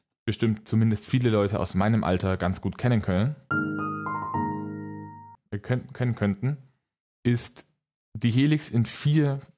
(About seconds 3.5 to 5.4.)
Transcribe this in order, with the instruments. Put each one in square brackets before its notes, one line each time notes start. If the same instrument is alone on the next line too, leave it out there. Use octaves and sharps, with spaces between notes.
[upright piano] G#2 D#3 A#3 D#4 F6
D#6
C6
A#5
C6
G#2 D#3 A#3 D#4 A#5